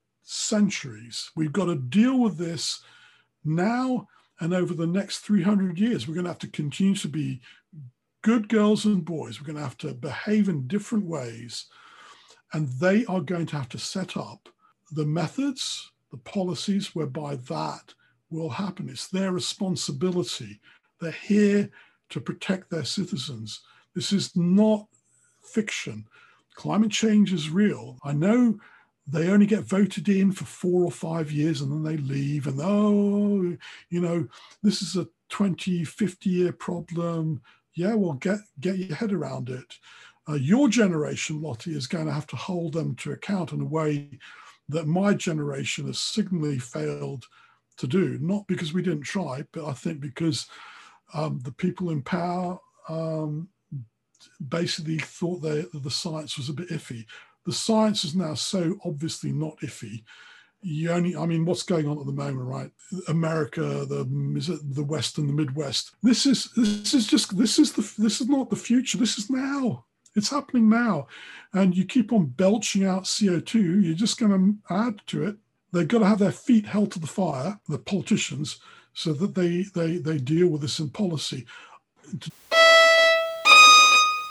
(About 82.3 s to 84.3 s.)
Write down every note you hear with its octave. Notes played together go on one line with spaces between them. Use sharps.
E5
D#6